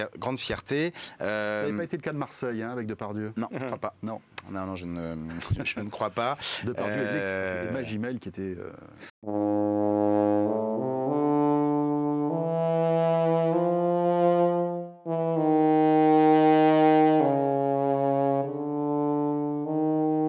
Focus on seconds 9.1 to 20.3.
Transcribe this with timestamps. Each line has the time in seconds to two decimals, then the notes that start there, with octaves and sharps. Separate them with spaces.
9.25 G#2
10.47 A2
10.78 C3
11.08 D3
12.30 E3
13.53 F3
15.06 E3
15.37 D#3
17.20 C#3
18.43 D3
19.66 D#3